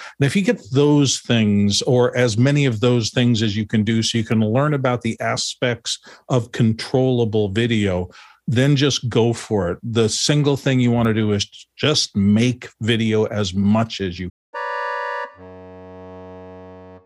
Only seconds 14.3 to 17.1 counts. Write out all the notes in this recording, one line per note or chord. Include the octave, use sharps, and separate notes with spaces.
B4 C#5 D5 A#5
F#2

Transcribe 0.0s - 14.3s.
And if you get those things, or as many of those things as you can do, so you can learn about the aspects of controllable video then just go for it. The single thing you want to do is just make video as much as you